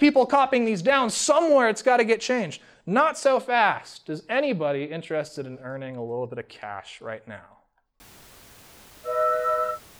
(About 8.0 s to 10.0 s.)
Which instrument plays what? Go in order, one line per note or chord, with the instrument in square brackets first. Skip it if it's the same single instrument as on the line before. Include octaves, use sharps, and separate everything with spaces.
[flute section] B4 D#5 E6